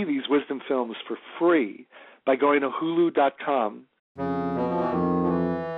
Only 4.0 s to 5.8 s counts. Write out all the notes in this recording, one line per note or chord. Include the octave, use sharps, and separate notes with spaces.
F2 C#3
B2
F3
E3
F2 D#3
F3
E3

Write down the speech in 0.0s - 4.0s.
these wisdom films for free by going to hulu.com